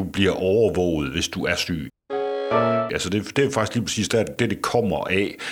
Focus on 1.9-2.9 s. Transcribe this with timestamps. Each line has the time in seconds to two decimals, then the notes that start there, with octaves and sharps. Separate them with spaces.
2.10 C#4 G#4 F#5
2.51 A#2 A4 A#4 D5 E5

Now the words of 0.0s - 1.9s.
bliver overvåget, hvis du er syg.